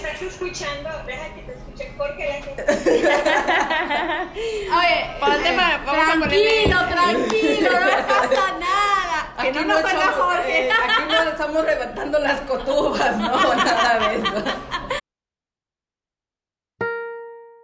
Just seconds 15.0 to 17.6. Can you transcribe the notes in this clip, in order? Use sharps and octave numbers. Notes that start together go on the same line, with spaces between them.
A#4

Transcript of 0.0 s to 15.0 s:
estás escuchando, deja que te escuche Jorge. Oye, Ponte eh, para, tranquilo, tranquilo, no pasa nada. Que aquí no nos Jorge. Eh, aquí no estamos levantando las cotubas, no, nada de eso.